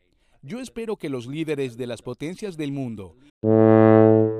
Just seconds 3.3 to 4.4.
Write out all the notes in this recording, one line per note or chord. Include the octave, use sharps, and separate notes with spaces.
A2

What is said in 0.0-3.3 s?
Yo espero que los líderes de las potencias del mundo